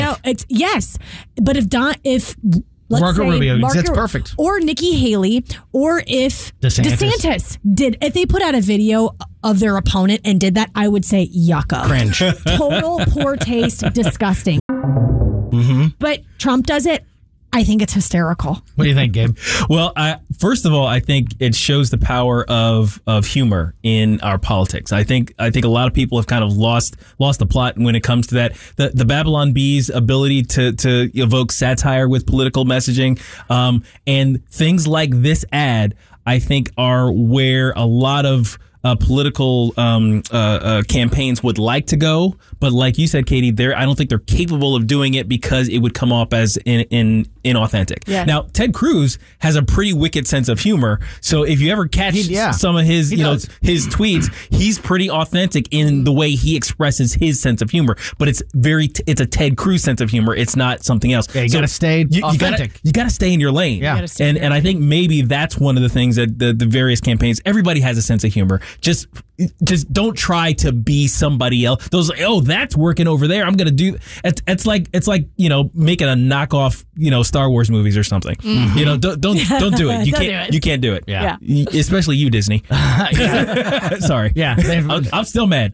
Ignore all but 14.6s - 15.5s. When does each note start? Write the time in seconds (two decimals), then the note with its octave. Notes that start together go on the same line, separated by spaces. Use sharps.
14.69 C4
14.84 C#3
14.96 A#2
15.09 C2
15.21 G#2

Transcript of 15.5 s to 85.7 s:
Mm-hmm. But Trump does it. I think it's hysterical. what do you think, Gabe? Well, I, first of all, I think it shows the power of of humor in our politics. I think I think a lot of people have kind of lost lost the plot when it comes to that. The the Babylon Bees' ability to to evoke satire with political messaging, um, and things like this ad, I think, are where a lot of uh, political um, uh, uh, campaigns would like to go, but like you said, Katie, they're I don't think they're capable of doing it because it would come off as in, in inauthentic. Yeah. Now, Ted Cruz has a pretty wicked sense of humor, so if you ever catch He- yeah. some of his He you know his tweets, he's pretty authentic in the way he expresses his sense of humor. But it's very it's a Ted Cruz sense of humor. It's not something else. Yeah, you gotta stay you, you gotta, you gotta stay in your lane. Yeah. You and in and I think maybe that's one of the things that the, the various campaigns. Everybody has a sense of humor. Just just don't try to be somebody else. Those like, oh that's working over there. I'm gonna do. It's, it's like it's like you know making a knockoff you know Star Wars movies or something. You know don't don't don't do it. You Don't can't do it. you can't do it. Yeah. Y- especially you Disney. Sorry. Yeah, I'm, I'm still mad.